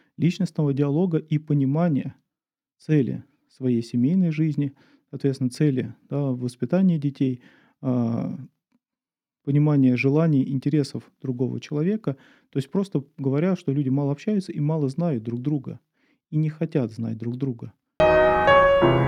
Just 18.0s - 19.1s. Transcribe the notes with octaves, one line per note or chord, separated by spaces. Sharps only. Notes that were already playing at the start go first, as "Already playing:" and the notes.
Already playing: E2 D#3 F#3 D#5
C#5
C#2 C3 E3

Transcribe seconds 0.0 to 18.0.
личностного диалога и понимания цели своей семейной жизни, соответственно, цели да, воспитания детей, понимание желаний, интересов другого человека. То есть просто говоря, что люди мало общаются и мало знают друг друга и не хотят знать друг друга.